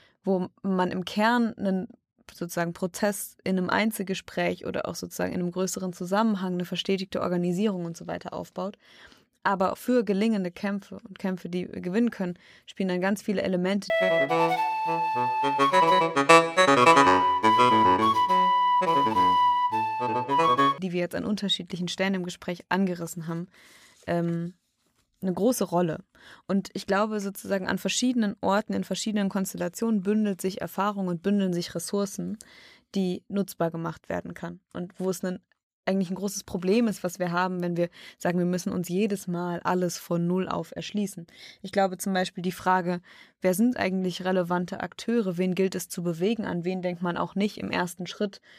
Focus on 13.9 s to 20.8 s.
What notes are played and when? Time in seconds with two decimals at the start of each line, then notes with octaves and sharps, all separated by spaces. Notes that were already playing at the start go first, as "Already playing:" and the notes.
Already playing: E5
14.01 F#3
14.10 E3
14.20 C#3
14.29 E3 F#5
14.39 A5
14.49 F#5
14.58 A5
14.87 E3
15.16 B2
15.43 C#3
15.59 C#3 C#6
15.73 F#3 B5
15.82 E3
15.87 F#3 B5
16.01 E3
16.16 C#3
16.29 E3
16.58 F#3
16.67 C#3
16.77 B2
16.81 C#6
16.86 E3 B5
16.96 C#3
17.06 F#2
17.43 A2 B5
17.58 B2
17.71 A2
17.84 F#2
17.98 A2 C#6
18.15 B5
18.29 F#3 B5
18.82 F#3
18.86 E3 B5
18.95 C#3
19.05 A2
19.10 A5
19.15 F#2 B5
19.72 A2 A5
20.01 B2
20.08 A2
20.14 B2
20.28 C#3 B5
20.38 E3
20.42 C#6
20.48 B2
20.58 C#3 C#6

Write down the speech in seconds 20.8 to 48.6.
die wir jetzt an unterschiedlichen Stellen im Gespräch angerissen haben, ähm, eine große Rolle. Und ich glaube sozusagen an verschiedenen Orten, in verschiedenen Konstellationen bündelt sich Erfahrung und bündeln sich Ressourcen, die nutzbar gemacht werden kann. Und wo es einen eigentlich ein großes Problem ist, was wir haben, wenn wir sagen, wir müssen uns jedes Mal alles von Null auf erschließen. Ich glaube zum Beispiel die Frage, wer sind eigentlich relevante Akteure, wen gilt es zu bewegen, an wen denkt man auch nicht im ersten Schritt,